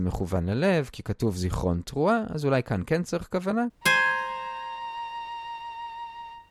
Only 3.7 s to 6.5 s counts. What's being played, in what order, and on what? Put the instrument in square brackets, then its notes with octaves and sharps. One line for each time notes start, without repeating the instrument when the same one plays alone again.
[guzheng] C5 G#5 [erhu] A#5